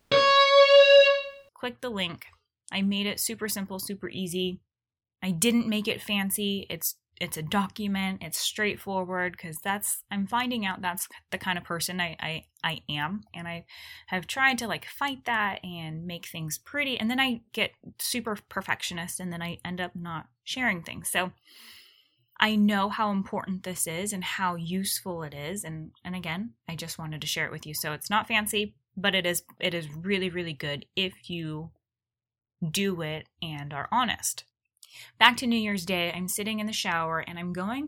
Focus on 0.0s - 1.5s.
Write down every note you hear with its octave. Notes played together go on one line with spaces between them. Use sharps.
C#5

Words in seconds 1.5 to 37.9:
click the link, I made it super simple, super easy. I didn't make it fancy. It's it's a document. It's straightforward because that's I'm finding out that's the kind of person I, I I am, and I have tried to like fight that and make things pretty, and then I get super perfectionist, and then I end up not sharing things. So I know how important this is and how useful it is, and and again, I just wanted to share it with you. So it's not fancy, but it is it is really really good if you do it and are honest. Back to New Year's Day, I'm sitting in the shower and I'm going